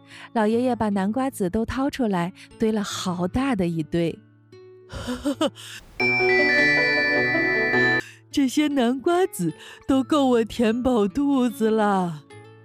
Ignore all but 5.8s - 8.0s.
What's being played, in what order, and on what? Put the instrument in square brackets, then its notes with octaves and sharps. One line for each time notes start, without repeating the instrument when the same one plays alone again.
[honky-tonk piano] B2 [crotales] D7
[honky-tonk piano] F#4
[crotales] B6
[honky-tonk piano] D4
[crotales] A6
[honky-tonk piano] D3 [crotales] B6
[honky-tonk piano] B4
D4
B2
E4
A3
[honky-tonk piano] B2 [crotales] A6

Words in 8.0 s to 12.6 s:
这些南瓜籽都够我填饱肚子了。